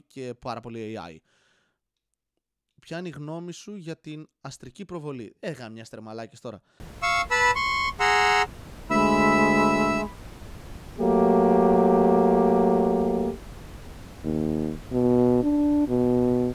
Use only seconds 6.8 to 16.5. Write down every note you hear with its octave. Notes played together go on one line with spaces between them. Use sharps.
F5 C#6 E6
B4 A5 B5 E6
C6 C#6
G#4 F#5 A#5 C6 E6
D2 G#3 E5 B5 E6
F#3 A3 A#3 G4
D#2
B2
D4
B2